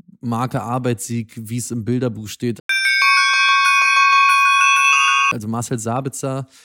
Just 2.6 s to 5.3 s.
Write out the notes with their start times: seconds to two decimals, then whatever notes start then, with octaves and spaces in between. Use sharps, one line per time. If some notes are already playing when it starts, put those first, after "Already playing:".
2.69 G6 D7
2.85 G6 C#7
3.02 C#6 D7
3.17 F#6
3.34 C#6
3.49 C#6
3.65 F#6 D#7
3.82 C#6
3.96 C#6
4.13 C#6
4.29 F#6 D#7
4.45 F#6
4.60 F#6 E7
4.76 F#6 D#7
4.85 E7
4.92 D#6 F7
5.08 F#6